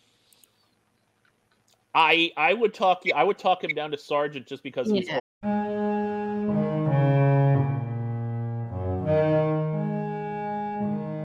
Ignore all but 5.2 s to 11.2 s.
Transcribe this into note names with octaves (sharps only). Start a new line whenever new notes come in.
G#3
D#3
C#3
A#2
F#2
D#3
G#3
D#3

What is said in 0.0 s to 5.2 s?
I I would talk I would talk him down to sergeant just because he's Yeah.